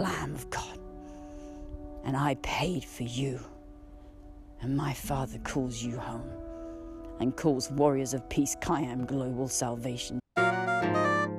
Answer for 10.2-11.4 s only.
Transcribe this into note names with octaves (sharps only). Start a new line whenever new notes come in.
A#2 F#3 A#3 F5
F#5
F5
G#2 F3 A#3
D#5
D5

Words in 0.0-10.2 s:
Lamb of God, and I paid for you. And my Father calls you home and calls warriors of peace, Kayam Global Salvation,